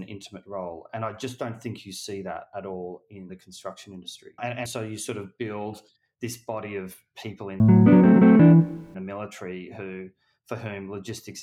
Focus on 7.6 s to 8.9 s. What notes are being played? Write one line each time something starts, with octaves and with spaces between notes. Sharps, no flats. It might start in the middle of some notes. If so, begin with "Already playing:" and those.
Already playing: A2
F#3
B3 D4
F#3
A3 C4
F#3
A3 C4
E3 D4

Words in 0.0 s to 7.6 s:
intimate role. And I just don't think you see that at all in the construction industry. And, and so you sort of build this body of people in